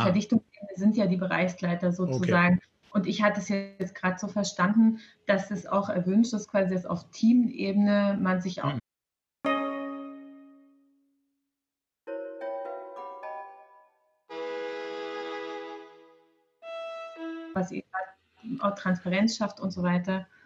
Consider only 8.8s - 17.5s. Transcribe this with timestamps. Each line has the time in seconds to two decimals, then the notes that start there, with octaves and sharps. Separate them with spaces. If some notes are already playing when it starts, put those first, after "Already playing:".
9.45 C#4 D#5
12.07 E4 F#4 A#4 C5 C#5
12.41 F4 C#5 E5 G5
12.65 F4 F#4 B4 E5 F5
12.96 G4 F#5 B5 D6
13.23 D#5 G5 A5 B5
14.31 E3 G#4 B4
16.64 E5
17.18 E4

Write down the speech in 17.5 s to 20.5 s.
was auch Transparenz schafft und so weiter.